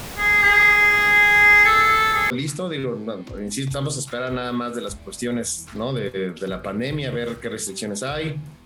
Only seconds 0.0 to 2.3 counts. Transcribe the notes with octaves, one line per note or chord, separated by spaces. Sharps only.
G#4
G#4
A4
G#4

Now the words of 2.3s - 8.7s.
listo. Digo, insisto, estamos a esperar nada más de las cuestiones ¿no? de, de, la pandemia, ver qué restricciones hay.